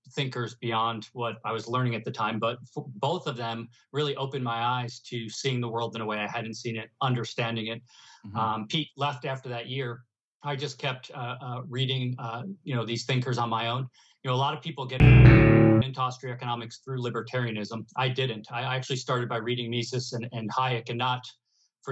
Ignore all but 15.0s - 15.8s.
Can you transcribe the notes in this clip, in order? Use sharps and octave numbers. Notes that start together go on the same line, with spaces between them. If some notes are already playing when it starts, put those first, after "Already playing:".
Already playing: B1 D3
A2